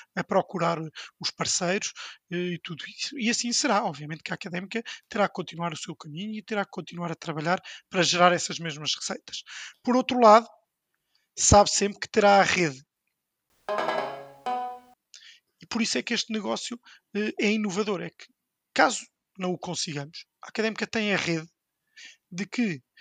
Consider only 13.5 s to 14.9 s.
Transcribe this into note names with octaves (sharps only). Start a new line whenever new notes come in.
G#3
E3 E4
E3 E4
C#3 C#4
B3